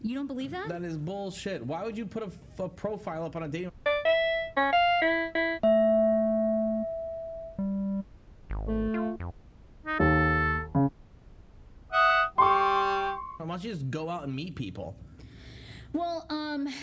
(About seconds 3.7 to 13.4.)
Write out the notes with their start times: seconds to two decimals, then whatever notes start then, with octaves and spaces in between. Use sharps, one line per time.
3.86 D5
4.05 E5
4.57 C#4
4.73 F5
5.02 E4
5.35 E4
5.63 A3 E5
7.59 G3
8.50 G#1
8.66 A3
8.94 F4
9.20 F2
9.86 D#4
9.99 D#2 A4
10.75 C#3
11.92 E5 F#5 D#6
12.38 G3 G4 C6 C#6